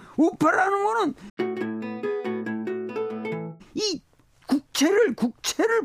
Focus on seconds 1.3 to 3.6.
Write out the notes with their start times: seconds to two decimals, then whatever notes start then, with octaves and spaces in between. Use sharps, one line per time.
1.39 A2 F#4
1.57 F#4
1.61 A2 E4
1.82 B3
2.03 B3 G#4
2.24 A2 F#4
2.46 A2 E4
2.67 A2 F#4
2.89 B3
2.96 A4
3.10 A2
3.25 A4
3.32 E3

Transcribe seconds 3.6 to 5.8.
이 국채를 국채를